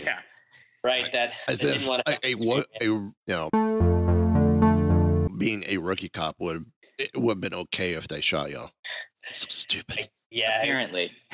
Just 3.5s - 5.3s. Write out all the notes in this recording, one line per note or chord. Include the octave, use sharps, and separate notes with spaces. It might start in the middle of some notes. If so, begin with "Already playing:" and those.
A3
F2
F2
D3
A3
F2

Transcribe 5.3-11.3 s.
being a rookie cop would it would have been okay if they shot y'all. So stupid. it. Yeah, it was- Apparently.